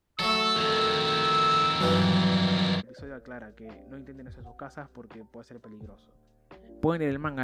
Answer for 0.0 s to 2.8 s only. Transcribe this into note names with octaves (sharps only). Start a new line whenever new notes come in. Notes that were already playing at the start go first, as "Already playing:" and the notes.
F#3 A3 A4 E6
F2 D#3 A4
G2 E3 F#3 G3